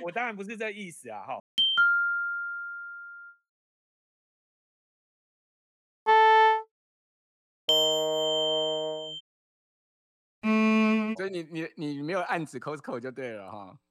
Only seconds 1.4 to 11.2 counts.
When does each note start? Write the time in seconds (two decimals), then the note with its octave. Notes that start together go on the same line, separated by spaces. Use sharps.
1.58 G7
1.78 F6
6.07 A4
7.69 D#3 G7
10.44 A3